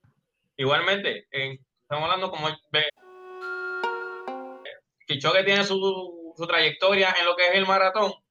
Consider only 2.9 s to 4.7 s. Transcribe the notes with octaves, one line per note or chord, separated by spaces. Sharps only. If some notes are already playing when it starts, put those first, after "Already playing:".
F#4
F6
A#4
C4